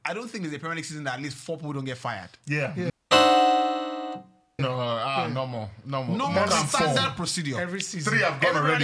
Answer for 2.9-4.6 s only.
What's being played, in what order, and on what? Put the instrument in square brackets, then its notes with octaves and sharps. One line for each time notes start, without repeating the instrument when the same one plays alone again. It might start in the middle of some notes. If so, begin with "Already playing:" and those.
[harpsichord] D4 D#4 F#4 C5 E5 F#5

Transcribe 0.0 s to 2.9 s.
I don't think there's a Premier League season that at least four people don't get fired. Yeah, Yeah.